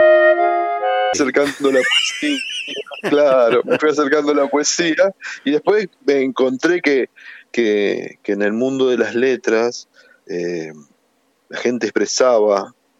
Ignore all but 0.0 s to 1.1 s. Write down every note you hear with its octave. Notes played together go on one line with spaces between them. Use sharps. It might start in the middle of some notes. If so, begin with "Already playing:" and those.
Already playing: F4 D#5
G#4 F5
C5 F#5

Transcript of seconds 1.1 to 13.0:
acercando la poesía. Claro, me fui acercando la poesía y después me encontré que, que, que en el mundo de las letras eh, la gente expresaba